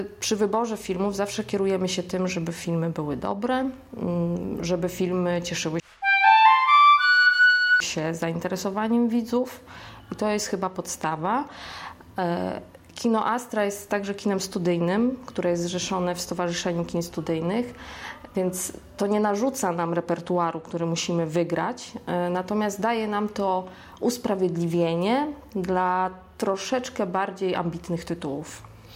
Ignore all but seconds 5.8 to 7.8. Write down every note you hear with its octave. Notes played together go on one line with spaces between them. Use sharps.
G5
A5
C6
D6
F#6
F#6